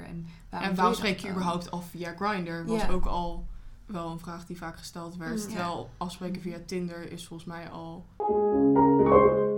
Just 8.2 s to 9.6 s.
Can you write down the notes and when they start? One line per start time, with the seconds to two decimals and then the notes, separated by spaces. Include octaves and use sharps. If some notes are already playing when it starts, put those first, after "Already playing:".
Already playing: G#4 G#5
8.29 G#3
8.52 C#3
8.75 C#3 A#4 A#5
8.99 G#3
9.06 C#6
9.12 C5 C6
9.23 G#3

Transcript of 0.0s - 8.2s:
En waarom, En waarom spreek je dan? überhaupt af via Grindr? Was ook al wel een vraag die vaak gesteld werd. Mm. Terwijl afspreken via Tinder is volgens mij al